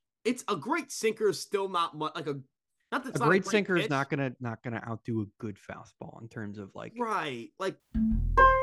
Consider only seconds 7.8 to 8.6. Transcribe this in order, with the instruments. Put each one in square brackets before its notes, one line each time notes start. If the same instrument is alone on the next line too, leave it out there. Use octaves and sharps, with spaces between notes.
[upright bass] A3
E1
[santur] C5